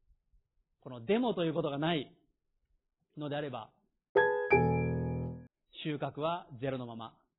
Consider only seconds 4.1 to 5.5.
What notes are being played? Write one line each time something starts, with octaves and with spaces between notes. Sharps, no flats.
G#4 B4 A5 G#6
E1 A4 G#5 D7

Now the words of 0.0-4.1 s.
う。このデモということがないのであれば、